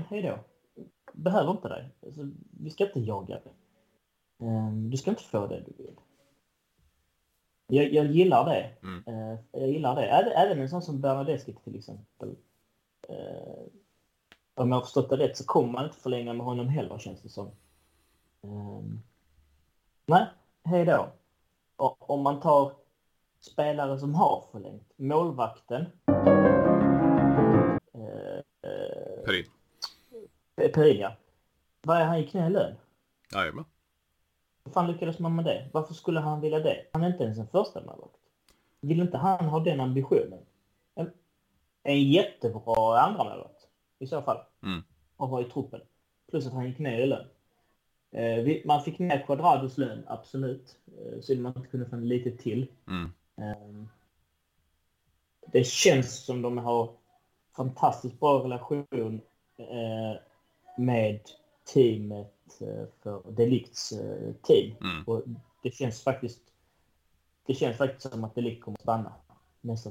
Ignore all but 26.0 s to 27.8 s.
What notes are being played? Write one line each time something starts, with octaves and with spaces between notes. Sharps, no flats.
G1 D5
G2 D#3 F#3 C#5
C#2 C5
C#3 F3 G#3
C#2
C#3 E3
C#2
C3 E3 A3
A#1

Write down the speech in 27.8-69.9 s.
Eh, Perin. Perin, ja. Vad är han i knä i lön? Jajamän. Hur fan lyckades man med det? Varför skulle han vilja det? Han är inte ens en första målvakt. Vill inte han ha den ambitionen? En, en jättebra andra målvakt i så fall. Mm. Och ha i truppen. Plus att han gick ner i lön. Eh, man fick ner Quadrados lön, absolut. Eh, synd man inte kunde få en lite till. Mm. Eh, det känns som de har fantastiskt bra relation eh, med teamet för Delicts team. Mm. Och det känns faktiskt det känns faktiskt som att Delict kommer att stanna nästa